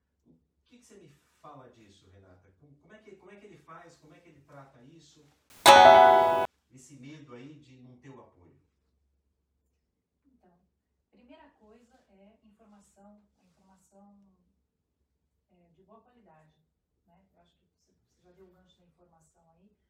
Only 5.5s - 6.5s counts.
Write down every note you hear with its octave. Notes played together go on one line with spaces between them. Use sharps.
B2 F#3 B3 G#5
F#5
E5
F#5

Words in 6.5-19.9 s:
esse medo aí de não ter o apoio? Primeira coisa é informação, a informação é, de boa qualidade. Né? Eu acho que você, já deu o gancho da informação aí.